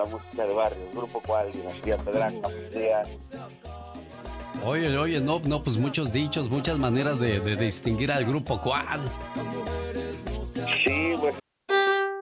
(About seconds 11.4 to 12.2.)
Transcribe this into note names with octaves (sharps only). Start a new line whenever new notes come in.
G4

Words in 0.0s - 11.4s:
la música de barrio. Grupo Cual, Dinastía Pedraza, días. Oye, oye, no, no, pues muchos dichos, muchas maneras de, de distinguir al grupo cuál. Sí, pues